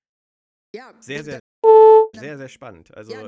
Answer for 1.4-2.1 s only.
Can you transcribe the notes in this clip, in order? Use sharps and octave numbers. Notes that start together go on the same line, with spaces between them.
A4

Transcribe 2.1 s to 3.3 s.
sehr, sehr spannend. Also ja,